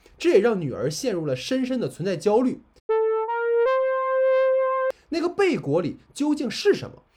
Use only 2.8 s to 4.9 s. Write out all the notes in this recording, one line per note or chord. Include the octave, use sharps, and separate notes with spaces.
A4
A#4
C5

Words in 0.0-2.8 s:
这也让女儿陷入了深深的存在焦虑。